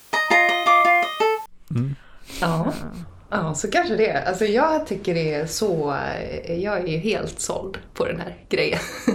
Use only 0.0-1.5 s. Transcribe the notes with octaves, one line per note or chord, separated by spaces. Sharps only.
D#5 A#5
F4 A#5
D#5
F4 D6
F4
D#5
A4